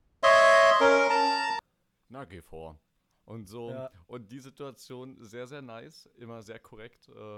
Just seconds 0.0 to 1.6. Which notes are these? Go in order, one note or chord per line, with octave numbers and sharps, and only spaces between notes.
C#5 D#5 E5 C6
C#4 A#4
A5 A#5